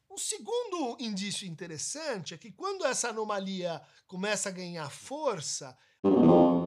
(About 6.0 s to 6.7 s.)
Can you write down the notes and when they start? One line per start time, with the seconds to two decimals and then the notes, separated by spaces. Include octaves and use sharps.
6.04 G2
6.10 F#2
6.16 B2
6.22 E2
6.28 F2